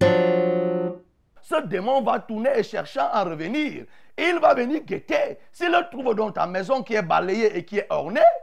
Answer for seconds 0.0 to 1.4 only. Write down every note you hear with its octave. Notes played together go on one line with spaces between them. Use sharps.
F3 F#3 D4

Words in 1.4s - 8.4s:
Ce démon va tourner et cherchant à revenir. Il va venir guetter. S'il le trouve dans ta maison qui est balayée et qui est ornée